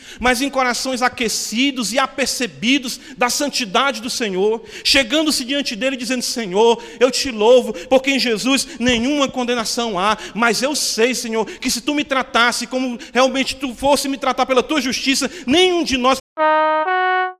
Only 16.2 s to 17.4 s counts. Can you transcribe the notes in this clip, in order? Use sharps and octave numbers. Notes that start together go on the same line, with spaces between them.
D#4
F#4